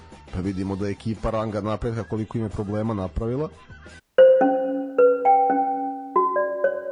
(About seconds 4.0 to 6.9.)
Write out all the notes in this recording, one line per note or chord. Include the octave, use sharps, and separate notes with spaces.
C5
C#4
B4
G5
C#4
F#4
D5
C#5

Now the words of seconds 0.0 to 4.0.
pa vidimo da je ekipa ranga napretka koliko im je problema napravila